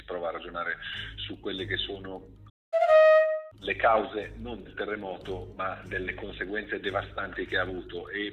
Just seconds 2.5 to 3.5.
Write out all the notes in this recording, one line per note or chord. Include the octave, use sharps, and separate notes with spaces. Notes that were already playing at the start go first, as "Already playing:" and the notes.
E5
F5
D#5